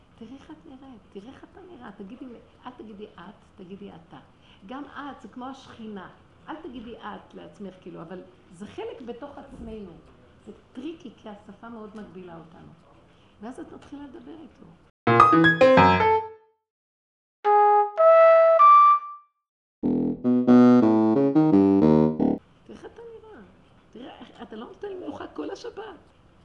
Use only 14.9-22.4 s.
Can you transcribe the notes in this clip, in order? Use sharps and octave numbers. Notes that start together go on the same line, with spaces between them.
A#2
D#6
E3
G#6
C4
F#2
A4
G#4
E5
D6
E1
B2
B2
A2
C#3
D#3
G2
D#2
D1